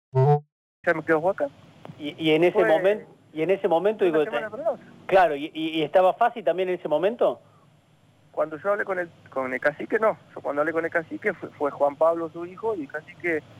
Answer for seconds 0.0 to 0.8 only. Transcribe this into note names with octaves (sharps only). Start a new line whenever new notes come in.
C3
D3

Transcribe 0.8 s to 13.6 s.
ya me quedo acá. Y, y en ese Fue- momento, y en ese momento digo, te- claro, y, y- y estaba fácil también en ese momento. Cuando yo hablé con el, con el cacique, no. Yo cuando hablé con el cacique fue, fue Juan Pablo, su hijo, y el cacique